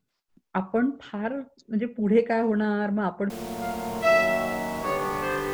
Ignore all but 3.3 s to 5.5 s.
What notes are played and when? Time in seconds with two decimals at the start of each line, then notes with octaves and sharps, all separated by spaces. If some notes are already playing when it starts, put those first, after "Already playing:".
Already playing: A#2 F#3 A3
3.61 F5
4.01 F#2 D#3 F#3 A#3 E5
4.82 G2 D3 G3 B3 D4 C#5
5.23 C5